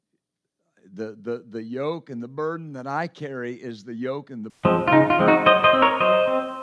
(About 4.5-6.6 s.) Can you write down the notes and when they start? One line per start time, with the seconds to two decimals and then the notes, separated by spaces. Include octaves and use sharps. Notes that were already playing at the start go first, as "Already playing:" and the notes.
4.65 F3 G#3 C4
4.88 F4
4.92 C#3 D#4
5.10 F4
5.19 F3 G#3 C4
5.28 D#4 F#4
5.46 F#3 C5 D#5
5.64 C5 D#5
5.73 C4
5.82 A#4 C#5
6.00 F#3 C5 D#5
6.27 C4